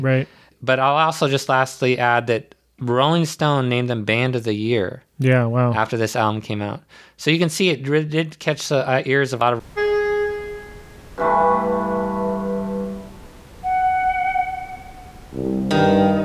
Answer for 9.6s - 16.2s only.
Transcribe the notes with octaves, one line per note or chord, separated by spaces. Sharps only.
G#4
G2 E3 A3
F#5
C2
G2 D#3